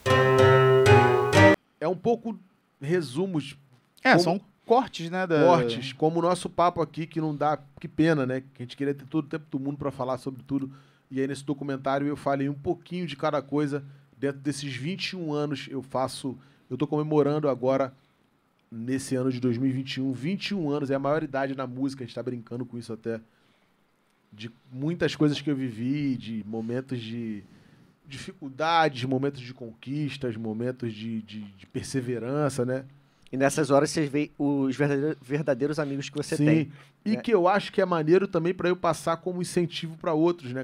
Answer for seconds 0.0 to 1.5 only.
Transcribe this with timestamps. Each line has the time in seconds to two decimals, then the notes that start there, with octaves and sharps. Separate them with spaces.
0.06 C3 C4
0.38 C3
0.86 B2 G#4
1.33 D#3 G3 G4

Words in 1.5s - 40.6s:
é um pouco resumos, É, Como- são cortes, né? Da... cortes, como o nosso papo aqui, que não dá, que pena, né? Que a gente queria ter todo o tempo do mundo pra falar sobre tudo. E aí nesse documentário eu falei um pouquinho de cada coisa. Dentro desses 21 anos eu faço, eu tô comemorando agora nesse ano de 2021, 21 anos, é a maior idade na música, a gente tá brincando com isso até. De muitas coisas que eu vivi, de momentos de dificuldades, momentos de conquistas, momentos de, de, de perseverança, né? E nessas horas você vê os verdadeiros, amigos que você Sim. tem. E né? que eu acho que é maneiro também pra eu passar como incentivo pra outros, né,